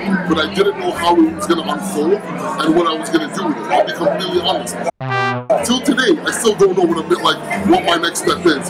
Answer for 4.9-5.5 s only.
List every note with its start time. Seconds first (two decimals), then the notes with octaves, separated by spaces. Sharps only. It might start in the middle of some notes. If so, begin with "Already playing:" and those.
5.01 C3
5.10 B2 G4